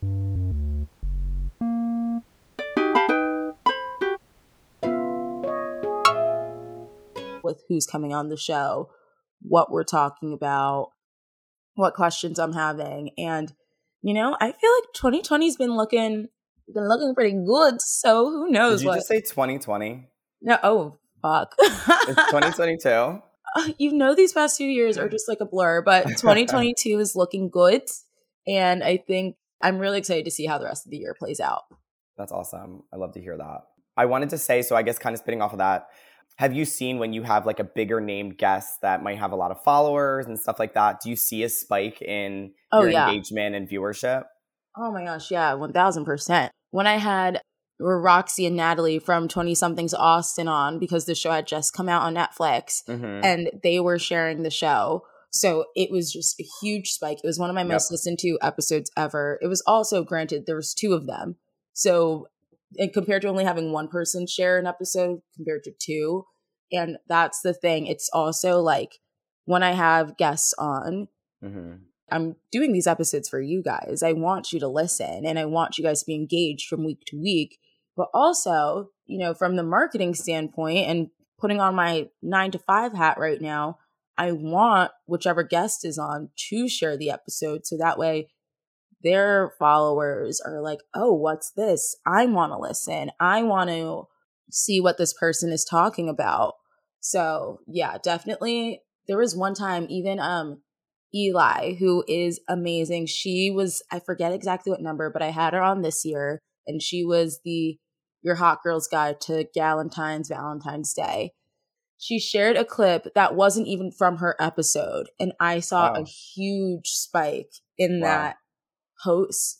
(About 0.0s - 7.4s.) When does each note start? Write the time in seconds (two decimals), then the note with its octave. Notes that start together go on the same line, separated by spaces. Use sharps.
0.02 G2
0.36 F#2
0.51 D2
1.03 F#1
1.61 A#3
2.59 D5
2.77 D#4 F#4 G4 G#5
2.95 G4 F5 A5 B5
3.09 D#4 B4 G5
3.66 C5 B5
4.01 F#4 G4
4.83 C#3 B3 F4 B4 E5 F5
5.44 C#5 D#5
5.83 G#4
6.05 A#2 F4 E5 C#6 E6 F6
7.16 C#4 B4